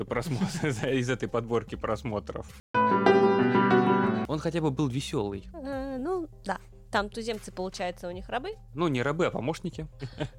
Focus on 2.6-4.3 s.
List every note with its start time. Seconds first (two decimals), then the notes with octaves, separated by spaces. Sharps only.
2.74 A2 B4
2.91 G3
3.06 A2 G4
3.23 G3
3.39 B2
3.55 G3
3.71 B2 F#4
3.87 G3
4.02 A2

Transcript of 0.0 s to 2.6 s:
просмотр, из этой подборки просмотров.